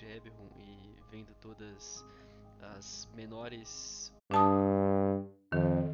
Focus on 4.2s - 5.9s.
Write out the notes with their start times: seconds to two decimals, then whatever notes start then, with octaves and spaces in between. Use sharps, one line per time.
4.31 G2 D4 A5 D#6
5.52 F2 D#3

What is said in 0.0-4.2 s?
Eberron e vendo todas as menores